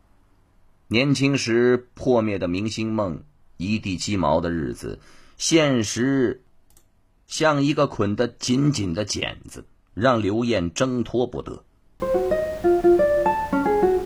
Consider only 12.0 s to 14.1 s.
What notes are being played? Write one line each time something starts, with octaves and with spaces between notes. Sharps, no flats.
C5
F#4
D#5
F4
F4
D5
A5
C#4
G#4
F#4